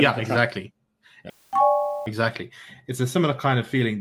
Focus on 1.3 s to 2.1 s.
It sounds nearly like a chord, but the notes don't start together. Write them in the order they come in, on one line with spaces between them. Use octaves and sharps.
G5 C#6 G#5 D5